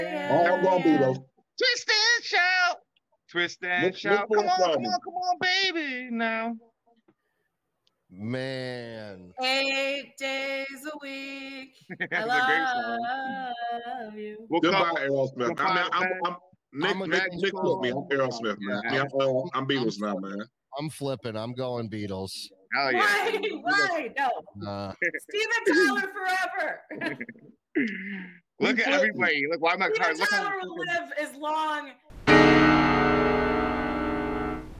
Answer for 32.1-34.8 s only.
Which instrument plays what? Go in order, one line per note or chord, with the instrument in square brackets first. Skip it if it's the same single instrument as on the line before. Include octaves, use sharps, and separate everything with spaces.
[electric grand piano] B1 D3 D#4 G#4 A#6 D7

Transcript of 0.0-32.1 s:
yeah, All gonna be yeah. those. Twist and shout. Twist and Look- shout. look Come on, come on, come on, baby. Now. Man. Eight days a week. That's I a great song. love you. We'll Goodbye, come- Aerosmith. I mean, I'm, I'm, Nik, I'm Nik, Nik, look me. I'm Aerosmith, man. I mean, I'm, uh, I'm Beatles now, man. I'm flipping. I'm going Beatles. Hell yeah. Why? Why? No. Uh, Steven Tyler forever. Look at everybody. Look, why am I Steven Tyler will live as long